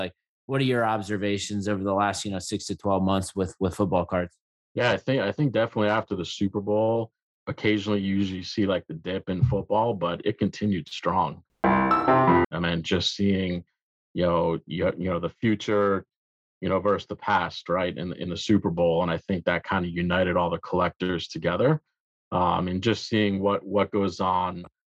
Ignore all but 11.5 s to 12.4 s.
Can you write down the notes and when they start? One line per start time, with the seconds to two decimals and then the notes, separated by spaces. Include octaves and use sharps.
11.64 C2
11.91 E6
12.08 C3
12.27 F2